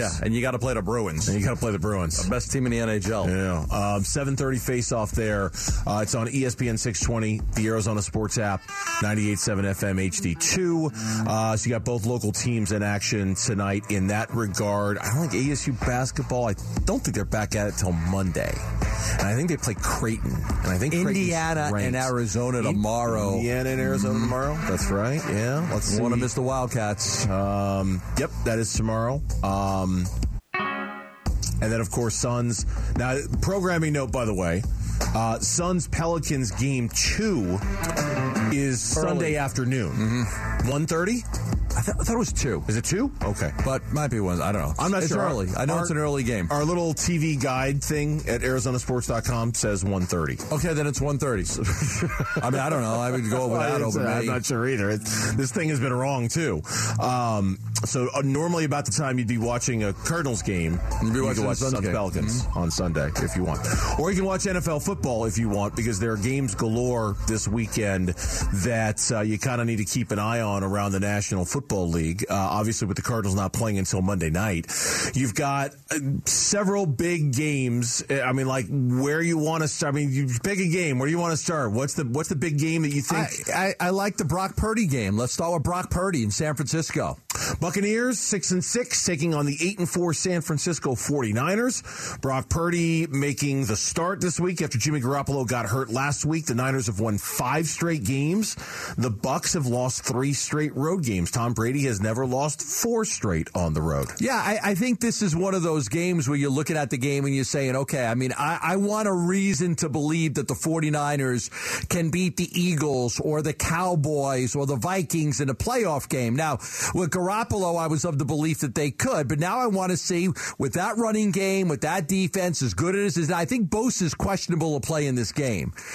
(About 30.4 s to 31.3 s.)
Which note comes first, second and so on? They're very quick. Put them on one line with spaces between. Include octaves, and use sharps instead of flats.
F#4 G#3 C#4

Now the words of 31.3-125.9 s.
and then, of course, Suns. Now, programming note, by the way, uh, Suns Pelicans game two is Sunday afternoon. Mm-hmm. 1.30? I, th- I thought it was two. Is it two? Okay. But might be one. I don't know. I'm not it's sure. early. I know Our- it's an early game. Our little TV guide thing at ArizonaSports.com says 1.30. Okay, then it's 1.30. I mean, I don't know. I would go with that over uh, I'm not sure either. It, this thing has been wrong too. Um, so uh, normally about the time you'd be watching a Cardinals game, You'd be you watching can watch the Suns. Pelicans on Sunday if you want, or you can watch NFL football if you want because there are games galore this weekend that uh, you kind of need to keep an eye on around the National Football League. Uh, obviously, with the Cardinals not playing until Monday night, you've got uh, several big games. I mean, like where you want to start. I mean, you pick a game. Where do you want to start? What's the what's the big game that you think? I, I, I like the Brock Purdy game. Let's start with Brock Purdy in San Francisco. Buccaneers six and six taking on the eight and four San Francisco 49ers. Brock Purdy making the start this week after Jimmy Garoppolo got hurt last week. The Niners have won five straight games. The Bucks have lost three straight road games. Tom Brady has never lost four straight on the road. Yeah, I, I think this is one of those games where you're looking at the game and you're saying, okay, I mean, I, I want a reason to believe that the 49ers can beat the Eagles or the Cowboys or the Vikings in a playoff game. Now, with Garoppolo, I was of the belief that they could, but now I want to see with that running game, with that defense, as good as it is, I think Bosa is questionable to play in this game.